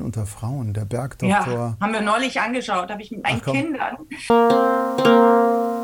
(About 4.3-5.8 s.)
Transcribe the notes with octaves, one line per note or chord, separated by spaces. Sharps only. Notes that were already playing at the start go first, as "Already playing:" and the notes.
Already playing: A#3
C4
C4
A#3